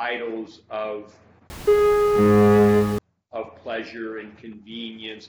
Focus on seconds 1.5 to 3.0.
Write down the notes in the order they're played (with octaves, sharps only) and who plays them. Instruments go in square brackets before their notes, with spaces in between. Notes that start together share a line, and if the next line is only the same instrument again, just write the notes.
[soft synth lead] G#4
[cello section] G#2